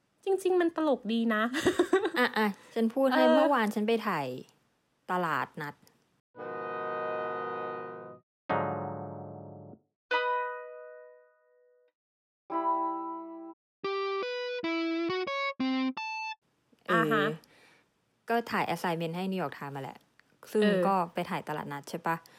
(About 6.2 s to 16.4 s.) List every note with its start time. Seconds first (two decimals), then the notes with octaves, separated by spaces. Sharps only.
6.37 G#2 B2 D#3 F3 B4 D#5
8.50 G#2 D3 F3 F#3 D#4
10.11 B4 D#5 B5 D#6
12.50 G3 E4 B5
13.84 G4
14.23 B4
14.64 E4
15.10 F#4
15.27 C#5
15.60 C4
15.97 A5